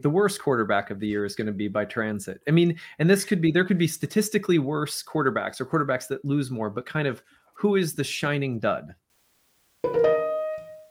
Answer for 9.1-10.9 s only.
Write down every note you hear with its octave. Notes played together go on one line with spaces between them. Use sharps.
B4
A#4
D#5